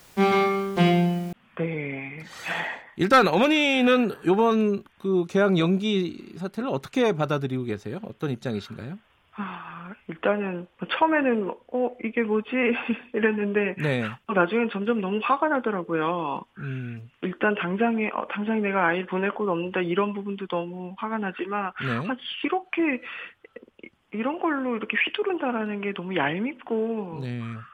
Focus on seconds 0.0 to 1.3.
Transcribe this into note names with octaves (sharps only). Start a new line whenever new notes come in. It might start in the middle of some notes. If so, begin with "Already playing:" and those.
G3
F3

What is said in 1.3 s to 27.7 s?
네. 일단 어머니는 이번 그 계약 연기 사태를 어떻게 받아들이고 계세요? 어떤 입장이신가요? 아, 일단은 뭐 처음에는 어 이게 뭐지 이랬는데 네. 어, 나중엔 점점 너무 화가 나더라고요. 음. 일단 당장에 어, 당장 내가 아이 보낼 곳 없는다 이런 부분도 너무 화가 나지만 네. 아, 이렇게 이런 걸로 이렇게 휘두른다라는 게 너무 얄밉고 네,